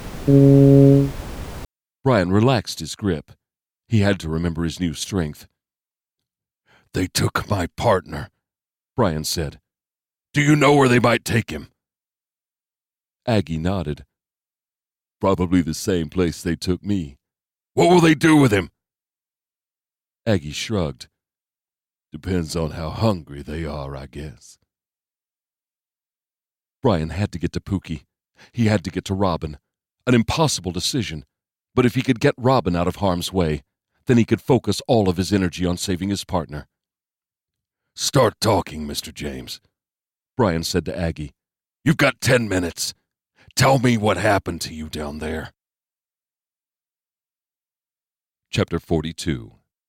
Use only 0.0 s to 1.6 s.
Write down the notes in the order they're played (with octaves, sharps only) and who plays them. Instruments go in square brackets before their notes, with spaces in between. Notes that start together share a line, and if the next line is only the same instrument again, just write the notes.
[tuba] C#3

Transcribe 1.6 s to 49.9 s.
Bryan relaxed his grip. He had to remember his new strength. They took my partner, Bryan said. Do you know where they might take him? Aggie nodded. Probably the same place they took me. What will they do with him? Aggie shrugged. Depends on how hungry they are, I guess. Bryan had to get to Pookie. He had to get to Robin. An impossible decision. But if he could get Robin out of harm's way, then he could focus all of his energy on saving his partner. Start talking, Mr. James, Bryan said to Aggie. You've got ten minutes. Tell me what happened to you down there. Chapter 42